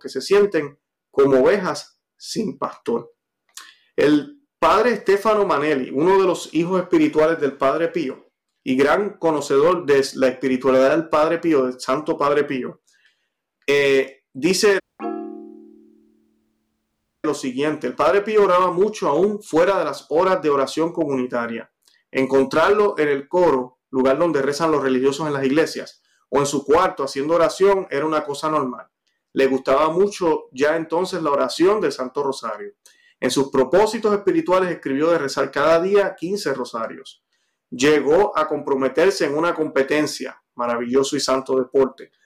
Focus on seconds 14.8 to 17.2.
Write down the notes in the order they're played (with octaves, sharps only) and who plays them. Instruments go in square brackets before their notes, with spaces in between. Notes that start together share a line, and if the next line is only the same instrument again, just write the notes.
[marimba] A3 D4 E4 F#4 A#4 F5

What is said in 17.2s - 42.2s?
lo siguiente, el Padre Pío oraba mucho aún fuera de las horas de oración comunitaria. Encontrarlo en el coro, lugar donde rezan los religiosos en las iglesias, o en su cuarto haciendo oración era una cosa normal. Le gustaba mucho ya entonces la oración del Santo Rosario. En sus propósitos espirituales escribió de rezar cada día 15 rosarios. Llegó a comprometerse en una competencia, maravilloso y santo deporte,